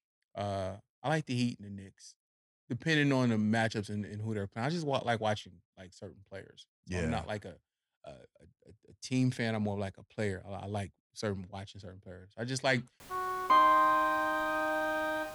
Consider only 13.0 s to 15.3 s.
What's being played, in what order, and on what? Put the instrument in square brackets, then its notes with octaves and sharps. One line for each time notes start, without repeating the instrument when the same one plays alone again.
[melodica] F#4
[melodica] D#4 G5 D#6 [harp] C6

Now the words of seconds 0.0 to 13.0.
uh I like the Heat and the Knicks. Depending on the matchups and, and who they're playing, I just wa- like watching like certain players. So Yeah. I'm not like a a, a, a team fan. I'm more like a player. I, I like certain watching certain players. I just like